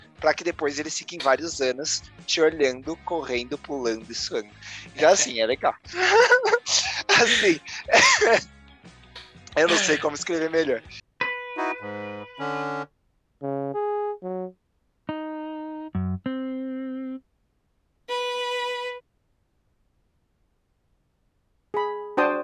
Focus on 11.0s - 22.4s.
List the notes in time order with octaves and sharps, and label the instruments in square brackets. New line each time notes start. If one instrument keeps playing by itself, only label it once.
[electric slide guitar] B4
[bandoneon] D#4 E4 F#4
G#2
D3 C#4
[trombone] C#3
G#4
F#3
[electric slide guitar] D#4
F#2
C4
[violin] B4
[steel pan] G#4 B5
D4 F#4 C5 G5 A5 D#6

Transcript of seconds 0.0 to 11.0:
para que depois eles fiquem vários anos te olhando, correndo, pulando e suando. Já assim, é legal. assim, eu não sei como escrever melhor,